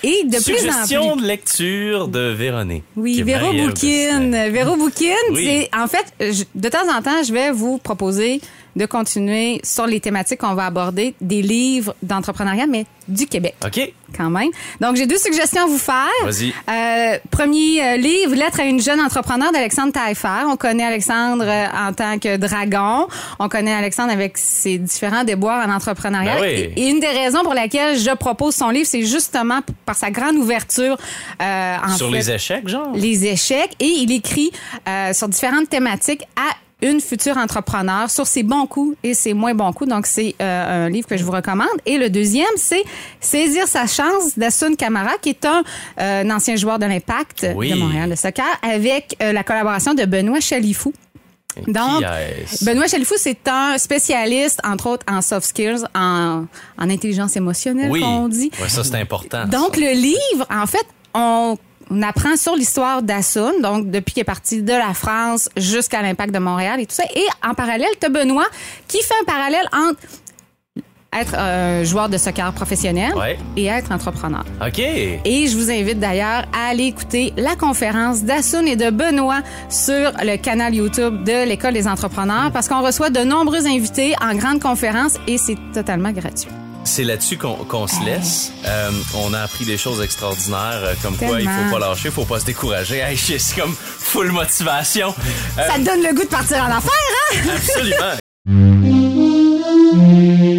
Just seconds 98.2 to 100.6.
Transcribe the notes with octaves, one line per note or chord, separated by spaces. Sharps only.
G2
C4
D#4
E4
F3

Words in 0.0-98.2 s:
Et de plus en plus. de lecture de Véronique. Oui, Véro. Destin. Véro Bouquin, Oui. c'est en fait, je- de temps en temps, je vais vous proposer de continuer sur les thématiques qu'on va aborder des livres d'entrepreneuriat, mais du Québec OK. quand même. Donc, j'ai deux suggestions à vous faire. Vas-y. Euh, premier euh, livre, Lettre à une jeune entrepreneur d'Alexandre Taillefer. On connaît Alexandre euh, en tant que dragon. On connaît Alexandre avec ses différents déboires en entrepreneuriat. Ben oui. et, et une des raisons pour laquelle je propose son livre, c'est justement par sa grande ouverture euh, en Sur fait, les échecs, genre? les échecs et il écrit euh, sur différentes thématiques à une future entrepreneur sur ses bons coups et ses moins bons coups. Donc, c'est euh, un livre que je vous recommande. Et le deuxième, c'est Saisir sa chance d'Assun Camara, qui est un, euh, un ancien joueur de l'Impact Oui. de Montréal de soccer, avec euh, la collaboration de Benoît Chalifou. Donc? Benoît Chalifou, c'est un spécialiste, entre autres, en soft skills, en, en intelligence émotionnelle, oui. qu'on dit. Ouais, ça, c'est important. Donc, ça. le livre, en fait, on, on apprend sur l'histoire d'Assun, donc depuis qu'il est parti de la France jusqu'à l'Impact de Montréal et tout ça. Et en parallèle, tu as Benoît qui fait un parallèle entre être euh, joueur de soccer professionnel Ouais. et être entrepreneur. OK. Et je vous invite d'ailleurs à aller écouter la conférence d'Assun et de Benoît sur le canal YouTube de l'École des entrepreneurs parce qu'on reçoit de nombreux invités en grande conférence et c'est totalement gratuit. C'est là-dessus qu'on qu'on se laisse. Euh, on a appris des choses extraordinaires, euh, comme quoi il faut pas lâcher, faut pas se décourager. Hey, c'est comme full motivation. Euh, Ça te donne le goût de partir en affaires, hein? Absolument.